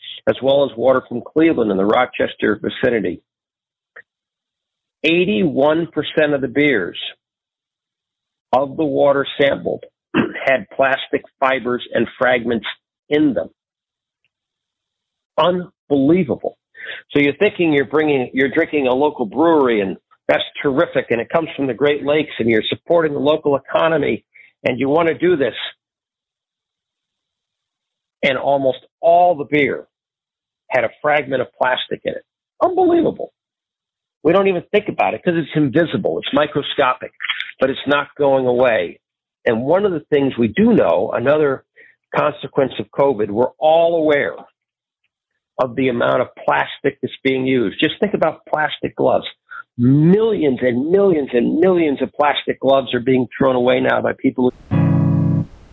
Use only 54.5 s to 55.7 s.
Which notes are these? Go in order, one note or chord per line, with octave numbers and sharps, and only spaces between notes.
G#2 C#3 E3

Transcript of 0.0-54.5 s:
as well as water from Cleveland and the Rochester vicinity. 81% of the beers of the water sampled had plastic fibers and fragments in them. Unbelievable. So you're thinking you're bringing, you're drinking a local brewery and that's terrific and it comes from the Great Lakes and you're supporting the local economy and you want to do this. And almost all the beer had a fragment of plastic in it. Unbelievable. We don't even think about it because it's invisible. It's microscopic, but it's not going away. And one of the things we do know, another consequence of COVID, we're all aware of the amount of plastic that's being used. Just think about plastic gloves. Millions and millions and millions of plastic gloves are being thrown away now by people